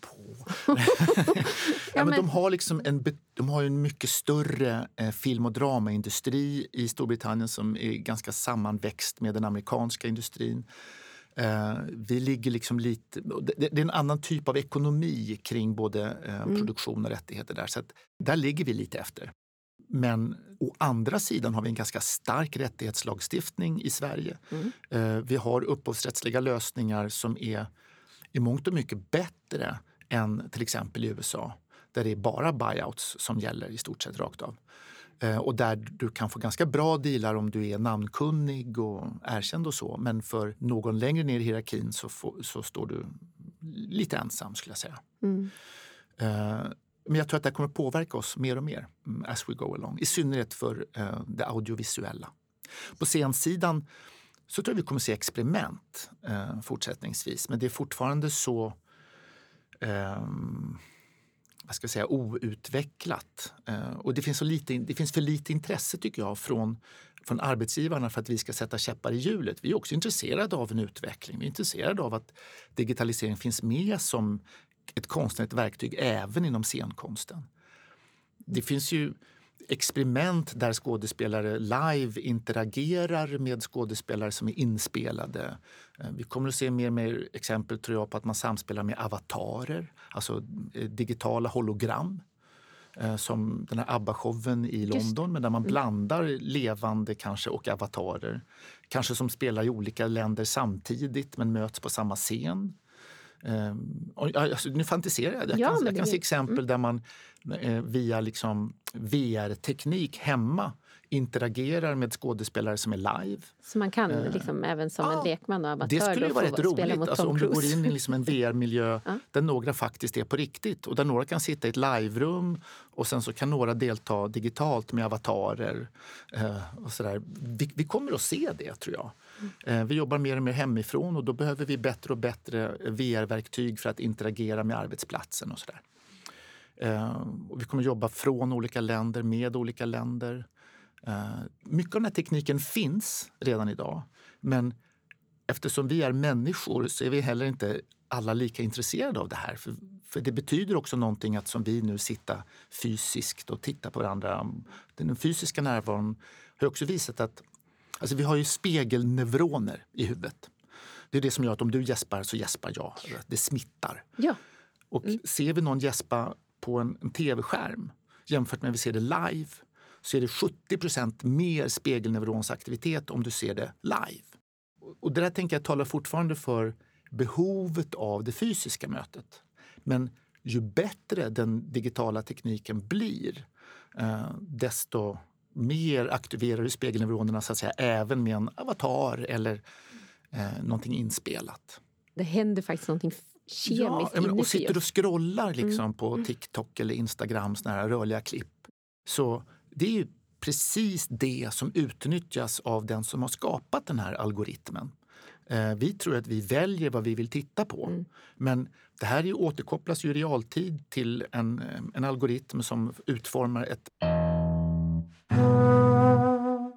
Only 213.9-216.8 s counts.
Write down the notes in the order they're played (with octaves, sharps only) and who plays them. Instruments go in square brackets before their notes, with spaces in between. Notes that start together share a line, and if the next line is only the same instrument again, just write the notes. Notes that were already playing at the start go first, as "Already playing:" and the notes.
[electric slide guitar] E2 D#5
[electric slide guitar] G#2 B2 [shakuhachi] B3